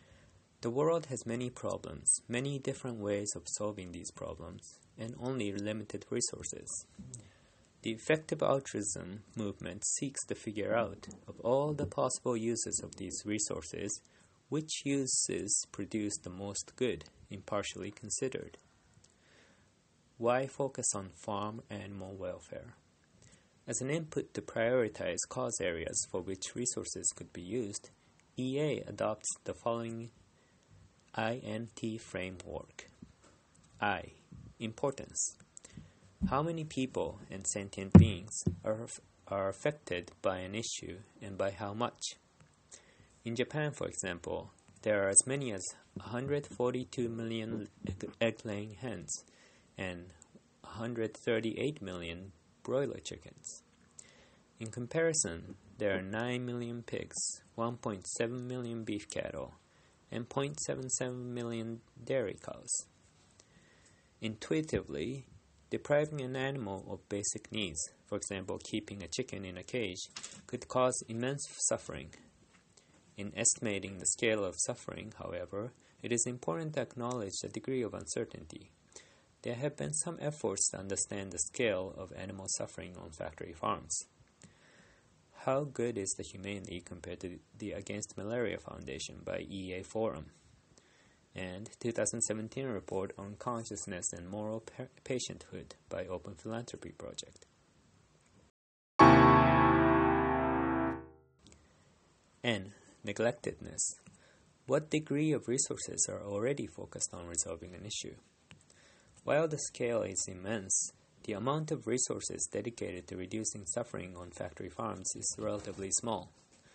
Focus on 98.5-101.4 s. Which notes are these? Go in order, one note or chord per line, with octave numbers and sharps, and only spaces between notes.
D#2 C3 E4 G#5 A5 C#6